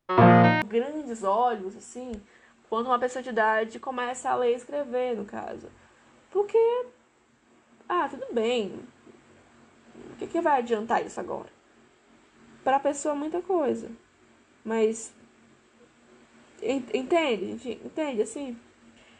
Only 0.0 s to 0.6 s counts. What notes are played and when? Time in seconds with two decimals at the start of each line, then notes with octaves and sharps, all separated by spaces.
0.09 F#3
0.18 A#2 F3
0.27 G#3
0.44 D#4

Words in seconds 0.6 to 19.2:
grandes olhos, assim, quando uma pessoa de idade começa a ler e escrever, no caso. Porque, ah, tudo bem. O que, que vai adiantar isso agora? Para a pessoa, muita coisa. Mas, entende? Entende, assim?